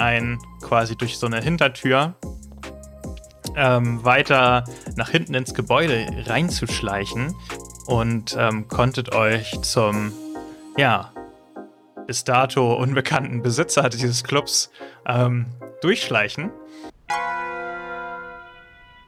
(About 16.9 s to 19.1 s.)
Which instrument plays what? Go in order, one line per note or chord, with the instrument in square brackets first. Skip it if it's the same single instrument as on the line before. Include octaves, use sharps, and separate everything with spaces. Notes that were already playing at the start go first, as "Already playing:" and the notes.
[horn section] F3 B3 F4 [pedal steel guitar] B4 [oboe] F5 [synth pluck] G#5 C6 C#6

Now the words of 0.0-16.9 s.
ein, quasi durch so eine Hintertür ähm, weiter nach hinten ins Gebäude reinzuschleichen und ähm, konntet euch zum, ja, bis dato unbekannten Besitzer dieses Clubs ähm, durchschleichen.